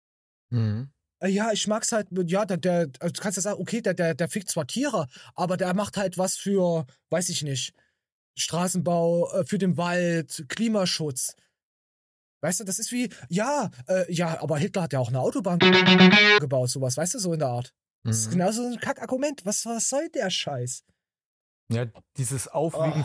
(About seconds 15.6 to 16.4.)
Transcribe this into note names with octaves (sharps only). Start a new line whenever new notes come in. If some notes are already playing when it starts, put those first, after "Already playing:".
F#3
F#3
F#3
F#3
G#3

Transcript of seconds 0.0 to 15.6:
Mhm. Äh, ja, ich mag's halt, ja, der, der, also du kannst ja sagen, okay, der, der, der fickt zwar Tiere, aber der macht halt was für, weiß ich nicht, Straßenbau, äh, für den Wald, Klimaschutz. Weißt du, das ist wie, ja, äh, ja, aber Hitler hat ja auch eine Autobahn